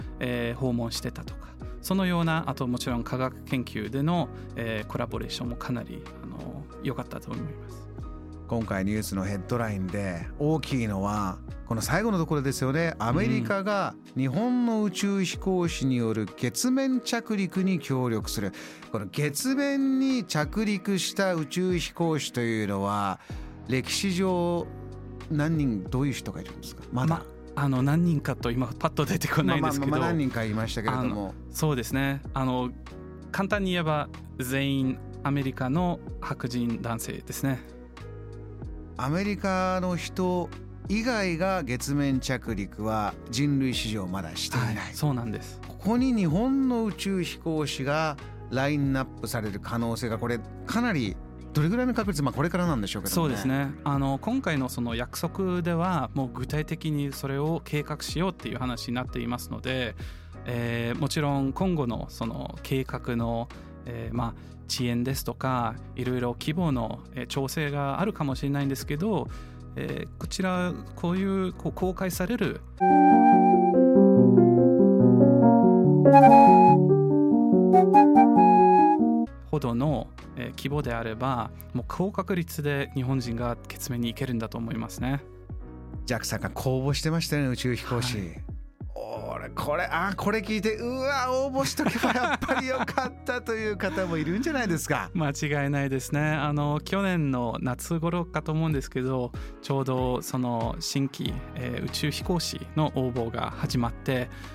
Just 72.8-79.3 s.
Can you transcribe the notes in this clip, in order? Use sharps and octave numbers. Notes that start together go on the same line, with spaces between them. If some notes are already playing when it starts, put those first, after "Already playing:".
Already playing: F#3 G5
D4
A#3
F#3
F4
C4
G3
B2
F4
C4
G3
B2
C#4
A#3
F#3
D3
C#4
G#5
G5
A#3 G#5
F#3
D3
G4
D4
A#3
F#3
G4 F#5
D4 G#5
A#3 G5
F#3 G#5
F#4
D#4
A#3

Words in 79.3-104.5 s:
ほどの、えー、規模であればもう高確率で日本人が月面に行けるんだと思いますね。JAXA が公募してましたね宇宙飛行士。はい。俺これあこれ聞いてうわ応募しとけばやっぱりよかったという方もいるんじゃないですか。間違いないですね。あの去年の夏頃かと思うんですけどちょうどその新規、えー、宇宙飛行士の応募が始まって